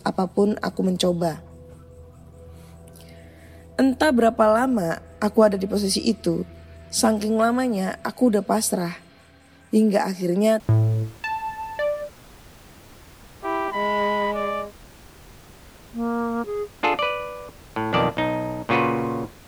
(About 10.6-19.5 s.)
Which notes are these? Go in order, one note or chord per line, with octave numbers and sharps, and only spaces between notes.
A2
A5
D5
E4 G4
G#3 B5
D5
A#3
G#4
D4 F4 G#4 A4
B4 D5
A2
B1 F2 D#3 D5 A5
B1 D#4
A#2 C#3 F4 F#4 B4